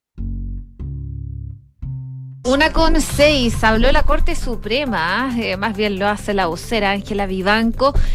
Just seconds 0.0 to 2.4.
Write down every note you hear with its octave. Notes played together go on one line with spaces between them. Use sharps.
F#1
C#2 G#2
C3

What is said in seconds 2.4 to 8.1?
Una con seis, habló la Corte Suprema, eh, más bien lo hace la vocera Ángela Vivanco,